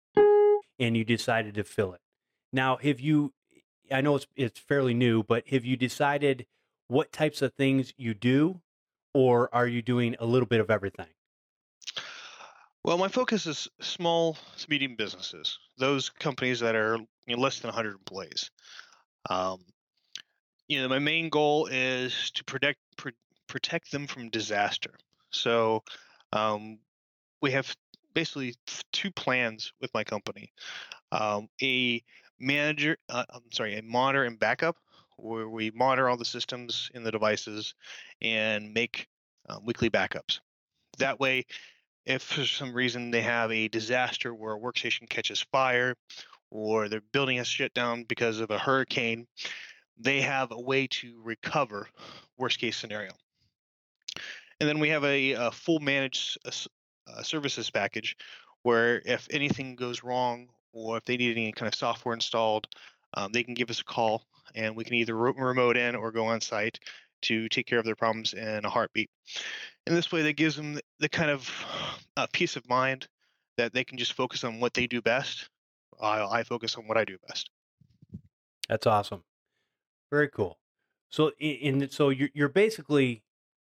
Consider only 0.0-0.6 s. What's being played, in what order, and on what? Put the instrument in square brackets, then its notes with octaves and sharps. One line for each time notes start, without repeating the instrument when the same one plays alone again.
[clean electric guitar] G#4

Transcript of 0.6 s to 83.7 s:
and you decided to fill it. Now, have you? I know it's it's fairly new, but have you decided what types of things you do, or are you doing a little bit of everything? Well, my focus is small to medium businesses, those companies that are you know, less than 100 employees. Um, you know, my main goal is to protect pr- protect them from disaster. So, um, we have basically two plans with my company. Um, a manager, uh, I'm sorry, a monitor and backup, where we monitor all the systems in the devices and make um, weekly backups. That way, if for some reason they have a disaster where a workstation catches fire or their building has shut down because of a hurricane, they have a way to recover worst case scenario. And then we have a, a full managed uh, services package where if anything goes wrong or if they need any kind of software installed, um, they can give us a call and we can either remote in or go on site to take care of their problems in a heartbeat. And this way, that gives them the kind of uh, peace of mind that they can just focus on what they do best. I, I focus on what I do best. That's awesome. Very cool. So, in, in so you're, you're basically